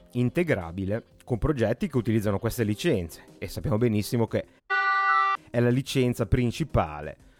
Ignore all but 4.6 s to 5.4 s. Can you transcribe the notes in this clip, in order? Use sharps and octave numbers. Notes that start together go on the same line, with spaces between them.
G4 F#6
F#6
E6